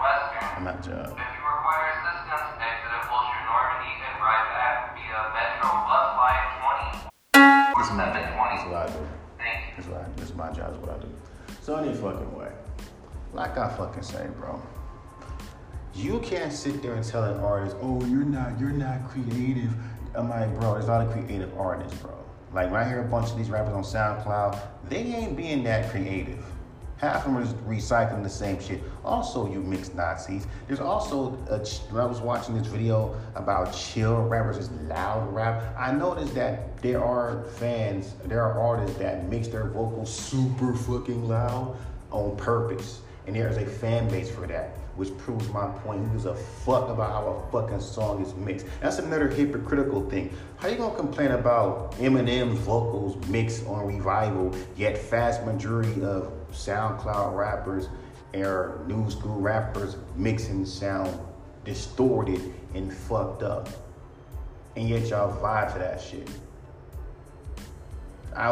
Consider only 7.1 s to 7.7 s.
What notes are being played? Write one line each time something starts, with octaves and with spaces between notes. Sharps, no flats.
C#4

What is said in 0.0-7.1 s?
Western. I'm not job.